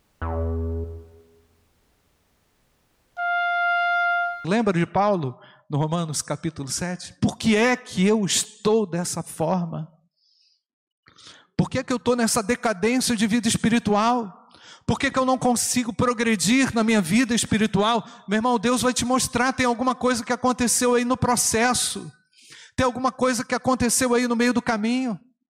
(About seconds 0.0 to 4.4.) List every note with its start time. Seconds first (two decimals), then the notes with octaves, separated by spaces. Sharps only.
0.22 E2
3.20 F5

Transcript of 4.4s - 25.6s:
Lembra de Paulo, no Romanos capítulo 7? Por que é que eu estou dessa forma? Por que, é que eu estou nessa decadência de vida espiritual? Por que, que eu não consigo progredir na minha vida espiritual? Meu irmão, Deus vai te mostrar, tem alguma coisa que aconteceu aí no processo. Tem alguma coisa que aconteceu aí no meio do caminho